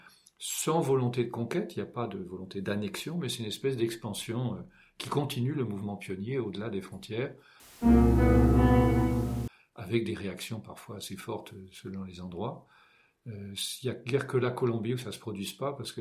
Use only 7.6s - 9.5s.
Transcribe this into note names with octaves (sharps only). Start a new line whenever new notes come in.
C2 A#2 A#3
B3
B3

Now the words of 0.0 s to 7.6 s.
sans volonté de conquête, il n'y a pas de volonté d'annexion, mais c'est une espèce d'expansion euh, qui continue le mouvement pionnier au-delà des frontières,